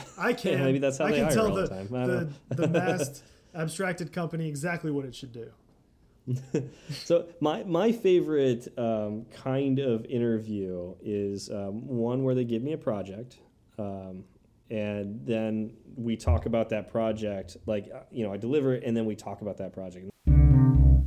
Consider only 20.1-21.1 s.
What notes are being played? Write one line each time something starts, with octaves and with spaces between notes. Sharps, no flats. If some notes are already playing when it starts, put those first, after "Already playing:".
C2 D3
C3
C2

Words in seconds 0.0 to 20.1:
I can. maybe that's how I they can hire tell all the, the time. The, the masked, abstracted company exactly what it should do. So my my favorite um, kind of interview is um, one where they give me a project, um, and then we talk about that project. Like uh, you know, I deliver it, and then we talk about that project, and